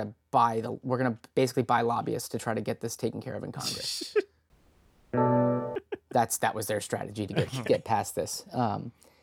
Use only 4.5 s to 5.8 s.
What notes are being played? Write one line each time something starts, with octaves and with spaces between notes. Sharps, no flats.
E2 B2 G3 A4 D5